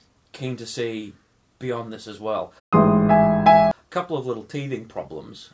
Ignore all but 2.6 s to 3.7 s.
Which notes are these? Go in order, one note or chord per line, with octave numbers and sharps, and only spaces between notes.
A1 G#2 E3 G#3 C6 D#6
E5 G#5
E5 G#5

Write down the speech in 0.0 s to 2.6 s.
keen to see beyond this as well.